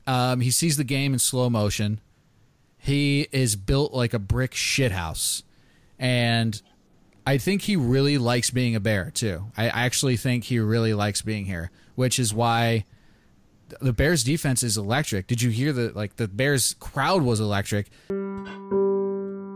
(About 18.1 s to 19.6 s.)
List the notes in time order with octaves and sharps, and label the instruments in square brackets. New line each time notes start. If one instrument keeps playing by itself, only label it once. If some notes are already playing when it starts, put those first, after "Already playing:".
Already playing: [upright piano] G3
G3